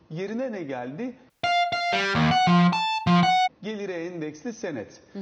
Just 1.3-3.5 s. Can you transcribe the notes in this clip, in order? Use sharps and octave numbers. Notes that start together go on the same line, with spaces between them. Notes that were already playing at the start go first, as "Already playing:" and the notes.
F5
F5
G3
D#2
F#5
F3
A5
F3
F#5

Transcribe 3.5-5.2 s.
Gelire endeksli senet.